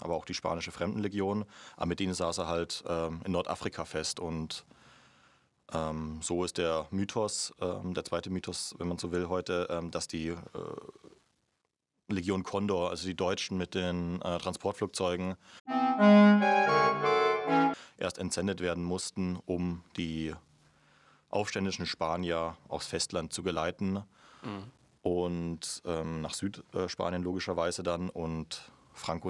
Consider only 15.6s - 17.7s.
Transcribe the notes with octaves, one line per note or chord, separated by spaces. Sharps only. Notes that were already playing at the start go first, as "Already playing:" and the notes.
E3 B3 C4
G#3
G3 C#5 G5 G#5
C2 D3 A#4 G#5 C#6
F#2 A4 F#5 C6 D6
E3 C#4